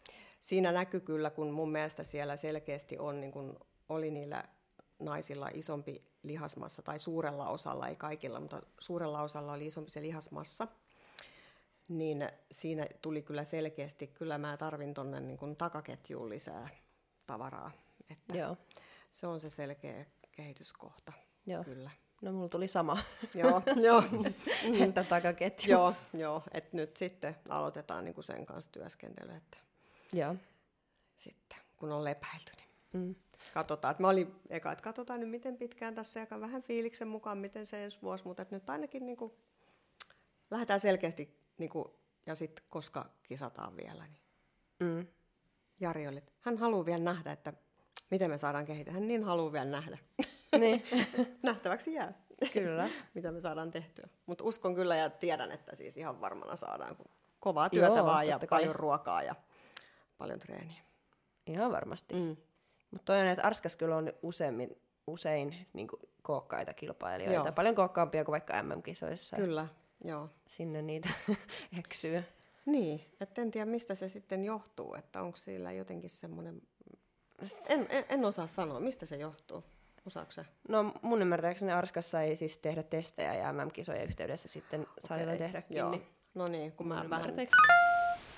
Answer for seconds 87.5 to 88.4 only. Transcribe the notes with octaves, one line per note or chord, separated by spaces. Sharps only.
F#6
D#6
A6
F5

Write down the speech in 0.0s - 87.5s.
siinä näkyy kyllä, kun mun mielestä siellä selkeästi on, niin kun oli niillä naisilla isompi lihasmassa, tai suurella osalla, ei kaikilla, mutta suurella osalla oli isompi se lihasmassa, niin siinä tuli kyllä selkeästi, kyllä mä tarvin tuonne niin takaketjuun lisää tavaraa. Että Joo. Se on se selkeä kehityskohta, Joo. kyllä. No mulla tuli sama. Joo, joo. että takaketju. Joo, joo. että nyt sitten aloitetaan niin kuin sen kanssa työskentely, että joo. sitten kun on lepäilty, niin mm. Katsotaan. Että mä olin eka, että katsotaan nyt miten pitkään tässä ja vähän fiiliksen mukaan, miten se ensi vuosi, mutta nyt ainakin niin kuin, lähdetään selkeästi, niin kuin, ja sitten koska kisataan vielä, niin mm. Jari oli, hän haluaa vielä nähdä, että miten me saadaan kehittää. Hän niin haluaa vielä nähdä. niin. Nähtäväksi jää. Kyllä. mitä me saadaan tehtyä. Mutta uskon kyllä ja tiedän, että siis ihan varmana saadaan kun kovaa työtä Joo, vaan ja kai. paljon ruokaa ja paljon treeniä. Ihan varmasti. Mm. Mutta toinen, että Arskas kyllä on useimmin, usein niin kookkaita kilpailijoita. Joo. Paljon kookkaampia kuin vaikka MM-kisoissa. Kyllä, joo. Sinne niitä eksyy. Niin, että en tiedä mistä se sitten johtuu, että onko sillä jotenkin semmoinen... En, en, en osaa sanoa, mistä se johtuu. Osaatko sä? No mun ymmärtääkseni Arskassa sai siis tehdä testejä ja MM-kisojen yhteydessä sitten okay. tehdäkin. Joo. Niin. No niin, kun mä vähän...